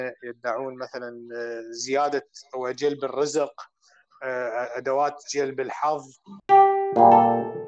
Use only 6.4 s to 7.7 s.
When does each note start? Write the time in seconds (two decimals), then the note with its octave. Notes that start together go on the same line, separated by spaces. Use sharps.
6.49 G4
6.96 A#2 G3 G#4
7.12 A4